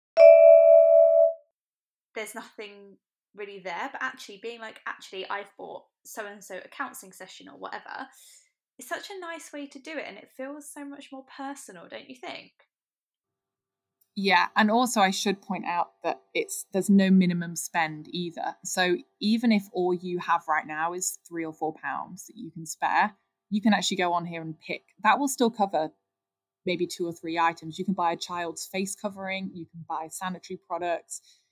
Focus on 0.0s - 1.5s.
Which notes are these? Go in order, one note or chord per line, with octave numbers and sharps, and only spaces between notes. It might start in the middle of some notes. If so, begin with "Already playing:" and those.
D5 E5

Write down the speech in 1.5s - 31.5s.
there's nothing really there. But actually, being like, actually, I've bought so and so a counselling session or whatever, it's such a nice way to do it and it feels so much more personal, don't you think? Yeah, and also I should point out that it's there's no minimum spend either. So even if all you have right now is 3 or 4 pounds that you can spare, you can actually go on here and pick. That will still cover maybe two or three items. You can buy a child's face covering, you can buy sanitary products.